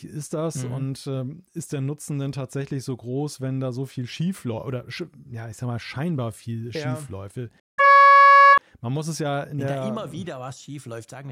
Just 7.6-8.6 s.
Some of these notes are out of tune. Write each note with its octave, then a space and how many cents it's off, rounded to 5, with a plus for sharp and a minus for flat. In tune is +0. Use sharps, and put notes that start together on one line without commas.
C#5 +15